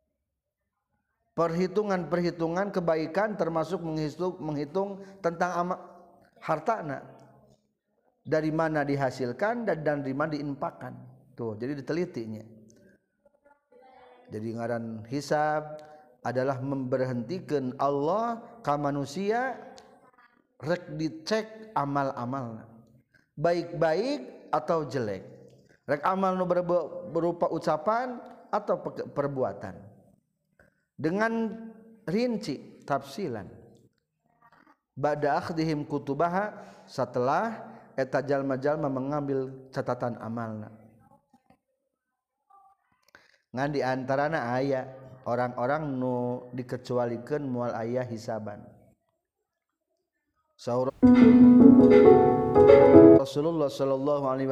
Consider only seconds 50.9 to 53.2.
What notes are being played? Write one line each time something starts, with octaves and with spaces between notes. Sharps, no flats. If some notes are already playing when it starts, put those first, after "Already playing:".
B3
A3
B3
A3 C#4
G#4 B4
G#4 B4
F#4 A4
G#4 B4
A4 C#5
G#4 B4
E4 G#4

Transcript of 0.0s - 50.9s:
perhitungan-perhitungan kebaikan termasuk menghitung menghitung tentang ama, hartana dari mana dihasilkan dan dari mana diinfakkan tuh jadi ditelitinya. Jadi ngaran hisab adalah memberhentikan Allah ke manusia rek dicek amal-amal baik-baik atau jelek. Rek amal berupa ucapan atau perbuatan dengan rinci tafsilan. Ba'da akhdihim kutubaha setelah eta jalma-jalma mengambil catatan amalna. Ngan di antarana aya orang-orang nu dikecualikan mual ayah hisaban. Sahur